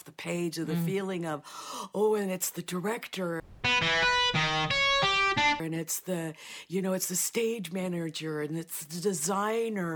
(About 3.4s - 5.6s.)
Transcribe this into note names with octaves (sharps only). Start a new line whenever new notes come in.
B3
E3
B4
D#3
C#5
G4
D4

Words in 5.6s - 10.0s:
and it's the, you know, it's the stage manager and it's the designer